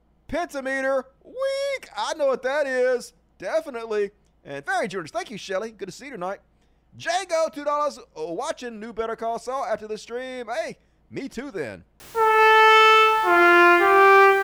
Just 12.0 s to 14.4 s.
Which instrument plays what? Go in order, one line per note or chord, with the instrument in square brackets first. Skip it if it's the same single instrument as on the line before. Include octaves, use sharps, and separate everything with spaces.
[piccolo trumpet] A4
F4
G4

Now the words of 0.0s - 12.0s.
pentameter week. I know what that is. Definitely. And very generous. Thank you, Shelly. Good to see you tonight. Django, two dollars. Oh, watching new Better Call Saul after the stream. Hey, me too. Then